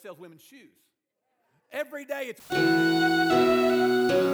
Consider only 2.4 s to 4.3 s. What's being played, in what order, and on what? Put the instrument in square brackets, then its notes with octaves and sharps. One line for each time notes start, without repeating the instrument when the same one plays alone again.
[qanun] E3 A3 F#4 [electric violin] F#5
[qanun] B2 B3 F#4 [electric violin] E5
[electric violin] F#5
[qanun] B2 F#3 C#4